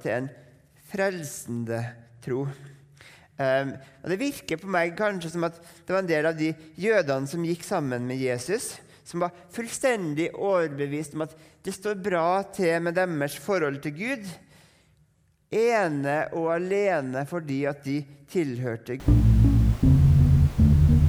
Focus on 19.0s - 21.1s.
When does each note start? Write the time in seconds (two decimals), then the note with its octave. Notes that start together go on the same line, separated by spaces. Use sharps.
19.08 A#1 A2 D4
19.45 C#4
19.83 F1 D#2 C#3 C4
20.20 B3
20.58 F1 D#2 D3 A3
20.89 A#3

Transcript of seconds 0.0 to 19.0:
til en frelsende tro. Um, og Det virker på meg kanskje som at det var en del av de jødene som gikk sammen med Jesus, som var fullstendig overbevist om at det står bra til med deres forhold til Gud, ene og alene fordi at de tilhørte